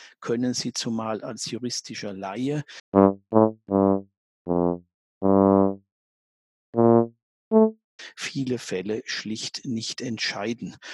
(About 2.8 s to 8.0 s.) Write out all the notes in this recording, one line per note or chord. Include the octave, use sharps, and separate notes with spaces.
G2
A2
G2
F2
G2
A#2
A3